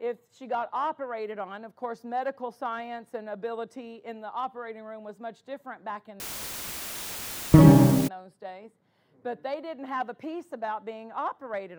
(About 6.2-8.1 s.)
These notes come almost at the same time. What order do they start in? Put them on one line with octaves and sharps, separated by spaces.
D#3 C#4 G3 C3